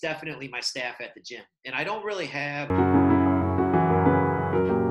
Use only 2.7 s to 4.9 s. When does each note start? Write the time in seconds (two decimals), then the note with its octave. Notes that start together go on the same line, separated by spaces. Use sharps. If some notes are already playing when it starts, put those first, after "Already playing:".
Already playing: F#2 A#4
2.78 C#3 F#4
2.94 C#3 E4
3.10 C#3 E4
3.26 F#2
3.41 F#2
3.58 F#2 F#4
3.73 E3 F#4
3.90 F#2 A#4
4.05 C#3 B4
4.21 F#2
4.37 F#2
4.53 F#3 A#4
4.69 A#2 G4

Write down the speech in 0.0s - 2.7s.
definitely my staff at the gym. And I don't really have